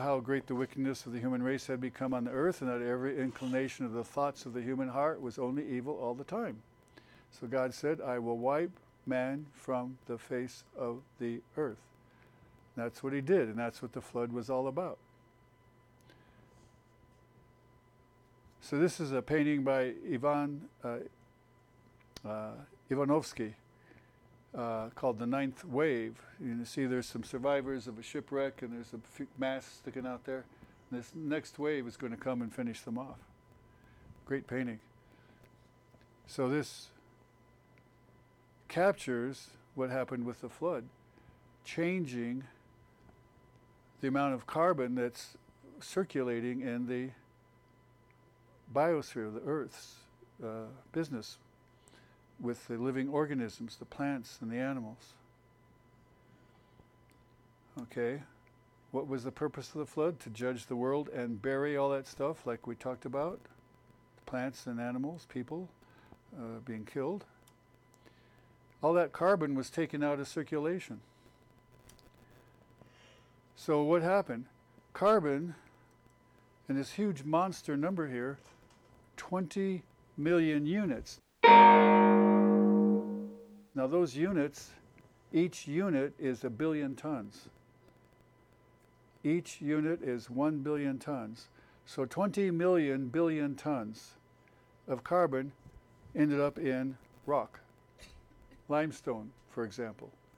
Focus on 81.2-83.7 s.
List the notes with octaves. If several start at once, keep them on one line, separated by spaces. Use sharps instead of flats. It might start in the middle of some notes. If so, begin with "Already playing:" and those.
G#2 A#4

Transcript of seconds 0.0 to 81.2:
how great the wickedness of the human race had become on the earth, and that every inclination of the thoughts of the human heart was only evil all the time. So God said, I will wipe man from the face of the earth. That's what he did, and that's what the flood was all about. So this is a painting by Ivan uh, uh, Ivanovsky uh, called The Ninth Wave. You can see there's some survivors of a shipwreck and there's a mast sticking out there. And this next wave is going to come and finish them off. Great painting. So this captures what happened with the flood, changing the amount of carbon that's circulating in the biosphere, of the Earth's uh, business with the living organisms, the plants and the animals. Okay, what was the purpose of the flood? To judge the world and bury all that stuff, like we talked about plants and animals, people uh, being killed. All that carbon was taken out of circulation. So, what happened? Carbon, in this huge monster number here, 20 million units.